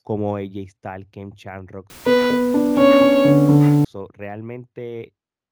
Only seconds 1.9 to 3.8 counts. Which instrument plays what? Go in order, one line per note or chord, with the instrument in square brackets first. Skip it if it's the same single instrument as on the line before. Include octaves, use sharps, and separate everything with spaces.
[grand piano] B3 [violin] B4
[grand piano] B3
D4
[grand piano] C#4 [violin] C#5
[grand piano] C#4
D3
D3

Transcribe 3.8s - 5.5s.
So, realmente